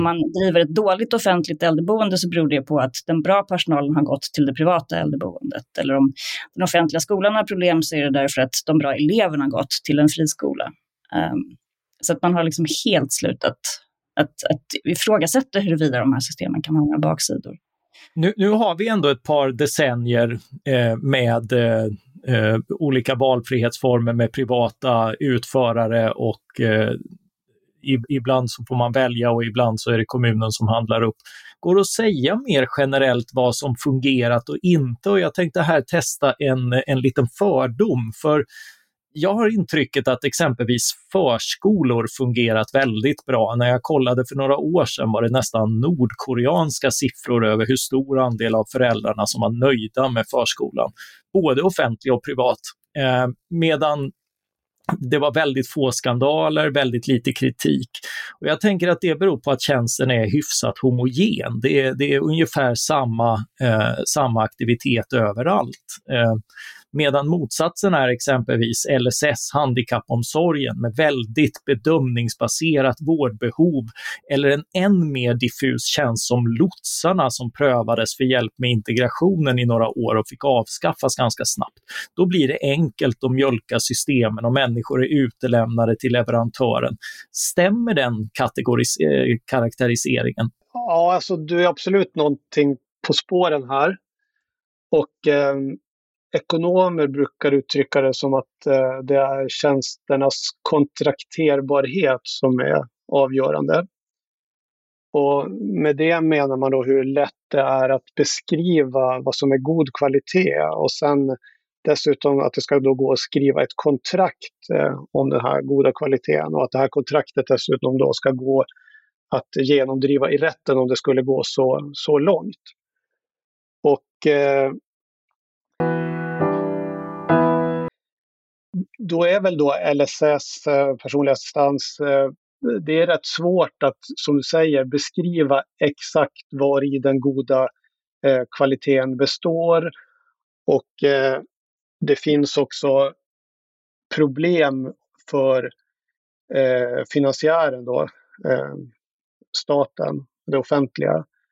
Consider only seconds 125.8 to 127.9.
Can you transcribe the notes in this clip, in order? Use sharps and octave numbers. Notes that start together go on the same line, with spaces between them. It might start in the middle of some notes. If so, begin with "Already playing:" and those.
Already playing: E3 B3 F#4 B4
E3 G3 D4
E3 B3 E4 B4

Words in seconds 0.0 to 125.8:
man driver ett dåligt offentligt äldreboende så beror det på att den bra personalen har gått till det privata äldreboendet. Eller om den offentliga skolan har problem så är det därför att de bra eleverna har gått till en friskola. Um, så att man har liksom helt slutat att, att ifrågasätta huruvida de här systemen kan ha några baksidor. Nu, nu har vi ändå ett par decennier eh, med eh, eh olika valfrihetsformer med privata utförare och eh, ibland så får man välja och ibland så är det kommunen som handlar upp. Går det att säga mer generellt vad som fungerat och inte? Och jag tänkte här testa en, en liten fördom. För jag har intrycket att exempelvis förskolor fungerat väldigt bra. När jag kollade för några år sedan var det nästan nordkoreanska siffror över hur stor andel av föräldrarna som var nöjda med förskolan, både offentlig och privat. Eh, medan det var väldigt få skandaler, väldigt lite kritik. Och jag tänker att det beror på att tjänsten är hyfsat homogen. Det är, det är ungefär samma, eh, samma aktivitet överallt. Eh, Medan motsatsen är exempelvis LSS, handikappomsorgen med väldigt bedömningsbaserat vårdbehov eller en än mer diffus tjänst som lotsarna som prövades för hjälp med integrationen i några år och fick avskaffas ganska snabbt. Då blir det enkelt att mjölka systemen och människor är utelämnade till leverantören. Stämmer den kategoris- eh, karaktäriseringen? Ja, alltså du är absolut någonting på spåren här. Och eh, ekonomer brukar uttrycka det som att eh, det är tjänsternas kontrakterbarhet som är avgörande. Och med det menar man då hur lätt det är att beskriva vad som är god kvalitet och sen dessutom att det ska då gå att skriva ett kontrakt eh, om den här goda kvaliteten och att det här kontraktet dessutom då ska gå att genomdriva i rätten om det skulle gå så, så långt. Och eh,